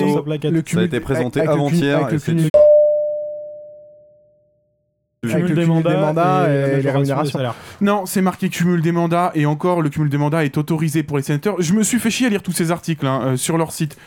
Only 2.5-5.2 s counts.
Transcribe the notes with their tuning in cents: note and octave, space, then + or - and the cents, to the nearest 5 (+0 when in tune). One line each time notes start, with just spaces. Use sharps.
D5 +30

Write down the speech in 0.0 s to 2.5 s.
sur sa plaquette. Le Ça a cumul- été présenté avec le cumul- avant-hier avec le et c'est cumul-